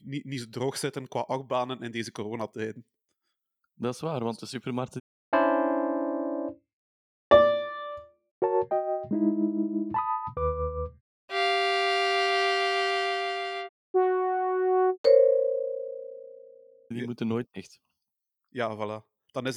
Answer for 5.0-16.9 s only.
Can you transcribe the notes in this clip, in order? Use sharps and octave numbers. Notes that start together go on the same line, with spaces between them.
C#4 D4 E4 C5 D5
D5
F#4 A#4 C#5 A5
F#4 D#5 G5
G#3 D#4 E4
A5 B5 D#6
D#2 B4 D6
G4 F5
F#4
A#4 C5 C#5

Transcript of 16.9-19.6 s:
die Ja. moeten nooit dicht. Ja, voilà. Dan is